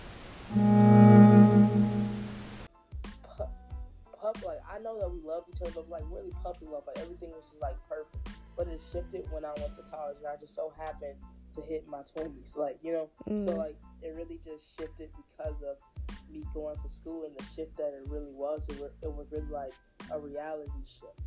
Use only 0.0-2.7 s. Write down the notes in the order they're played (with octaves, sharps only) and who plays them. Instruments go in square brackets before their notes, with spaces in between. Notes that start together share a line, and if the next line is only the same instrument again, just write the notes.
[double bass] A#2 G#3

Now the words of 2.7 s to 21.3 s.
pup, pup like I know that we loved each other, but like really puppy love. Like everything was just like perfect. but it shifted when I went to college, and I just so happened to hit my twenties. Like you know, mm. so like it really just shifted because of me going to school and the shift that it really was. It, were, it was really like a reality shift.